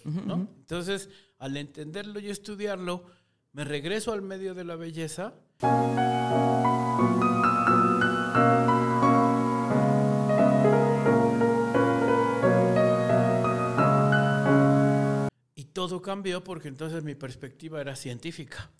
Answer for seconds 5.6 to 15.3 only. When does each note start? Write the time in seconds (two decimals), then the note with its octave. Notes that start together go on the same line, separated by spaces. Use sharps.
5.63 B2 A#3 C#4 G#5
5.97 F#5
6.30 B2 A#3 C#4 E5
6.65 B5
6.98 A#2 F#3 B3 C#6
7.22 D#6
7.44 E6
7.67 A#2 F#3 B3 E6
8.01 F#6
8.35 B2 A#3 C#4 E6
8.68 B5
9.02 B2 A#3 C#4 C#6
9.70 C#3 G#3 B3
10.29 D#5
10.38 C#3 G#3 B3 E5
10.64 G#4
10.73 A#4
11.06 A#2 A#3 C#4 A#4
11.41 A#4
11.74 A#2 A#3 C#4 B4
12.01 A#4
12.08 B4
12.43 B2 F#3 A#3 C#5
12.76 D#5
13.09 B2 F#3 A#3 E5
13.44 D#6
13.77 C#3 G#3 C#4 E6
14.12 F#6
14.46 C#3 G#3 C#4